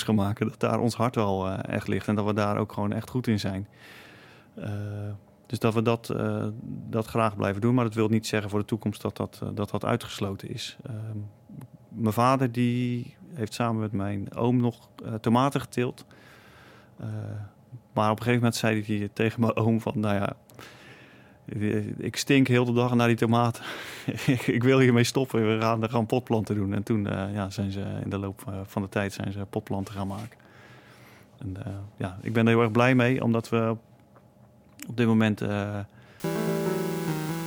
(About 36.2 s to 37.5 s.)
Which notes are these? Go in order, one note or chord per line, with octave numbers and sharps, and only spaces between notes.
E3 G3
A3
G3
F#3
D#3
E3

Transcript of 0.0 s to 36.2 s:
gaan maken. Dat daar ons hart wel echt ligt en dat we daar ook gewoon echt goed in zijn. dus dat we dat, dat graag blijven doen. Maar dat wil niet zeggen voor de toekomst dat dat, dat, dat uitgesloten is. Ehm, mijn vader die heeft samen met mijn oom nog tomaten geteeld. maar op een gegeven moment zei hij tegen mijn oom van... nou ja, ik stink heel de dag naar die tomaten. ik wil hiermee stoppen. We gaan gewoon potplanten doen. En toen uh, ja, zijn ze in de loop eh, van de tijd zijn ze potplanten gaan maken. En, uh, ja, ik ben er heel erg blij mee, omdat we op dit moment uh,